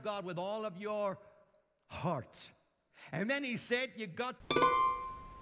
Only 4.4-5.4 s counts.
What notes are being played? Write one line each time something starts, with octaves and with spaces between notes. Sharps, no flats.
D6
B4
C6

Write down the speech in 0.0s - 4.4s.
God with all of your heart. And then he said, You got